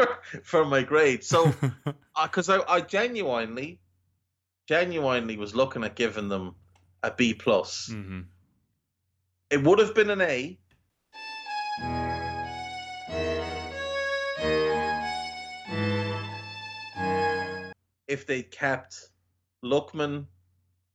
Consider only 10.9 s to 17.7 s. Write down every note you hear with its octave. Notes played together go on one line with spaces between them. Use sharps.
A5
G#5
E2 B2 G#5
F#5
E2 D#3 E5
F#5
C#5
D#2 D#3 D#5
G#5
F#5
F#5
G#2 E3 A5
A5
F#2 D#3 G#5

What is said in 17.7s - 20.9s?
if they'd kept Lookman